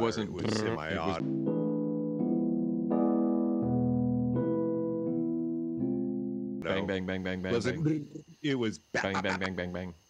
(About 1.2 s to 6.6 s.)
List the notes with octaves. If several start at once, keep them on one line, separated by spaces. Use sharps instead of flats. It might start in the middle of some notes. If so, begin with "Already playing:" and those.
Already playing: D3 G#3 C4 E4
E3 A3 D4 G#4 B4
F3 G#3 B3 E4
G#3 B3 E4 G#4 D5
E2 B2 G#3 B3
C3 F3 A3 E4 B4
E3 B3 E4
C2 C3 G#3 C4 F4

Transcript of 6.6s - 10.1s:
bang bang bang bang bang Wasn't- bang It was bang bang bang bang bang.